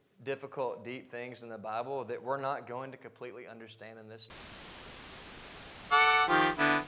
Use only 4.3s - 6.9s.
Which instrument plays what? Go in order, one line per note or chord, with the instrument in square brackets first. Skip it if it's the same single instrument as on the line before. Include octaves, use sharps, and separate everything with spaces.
[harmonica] A4 F#5 D6
D#3 F3 G4
D3 B3 E4